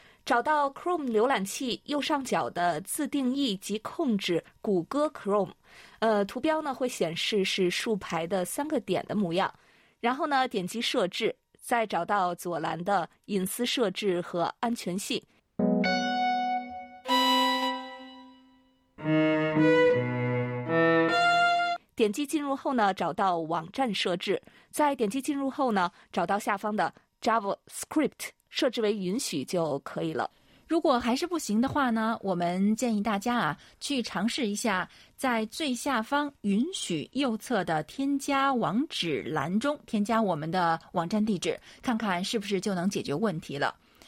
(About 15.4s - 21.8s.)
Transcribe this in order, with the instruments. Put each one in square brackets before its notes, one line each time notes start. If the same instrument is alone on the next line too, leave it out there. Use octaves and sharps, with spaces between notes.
[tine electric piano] F#3 G#3 B3
[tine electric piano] B3 C#5 [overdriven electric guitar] F#5
[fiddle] C4 B5
[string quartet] D#3
B4
B2
E3
F5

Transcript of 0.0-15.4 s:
找到 Chrome 浏览器右上角的自定义及控制谷歌 Chrome，呃，图标呢会显示是竖排的三个点的模样。然后呢，点击设置，再找到左栏的隐私设置和安全性，